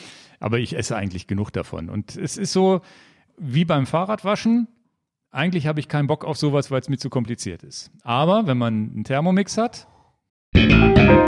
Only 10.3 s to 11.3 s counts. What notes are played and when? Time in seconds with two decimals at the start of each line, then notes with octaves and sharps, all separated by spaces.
10.55 D2 A2
10.69 A1 C3
10.82 G4
10.96 C#2 G2 C#3 D#5 F5
11.08 D#4 F4 C5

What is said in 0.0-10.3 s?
Aber ich esse eigentlich genug davon. Und es ist so wie beim Fahrradwaschen. Eigentlich habe ich keinen Bock auf sowas, weil es mir zu kompliziert ist. Aber wenn man einen Thermomix hat